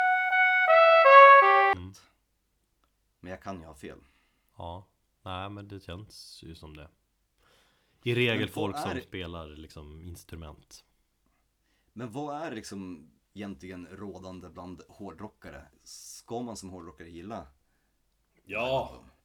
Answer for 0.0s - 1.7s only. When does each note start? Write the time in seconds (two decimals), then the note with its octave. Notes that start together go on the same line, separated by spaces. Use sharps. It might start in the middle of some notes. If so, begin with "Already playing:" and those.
Already playing: F#5
0.31 F#5
0.68 E5
1.05 C#5
1.42 G4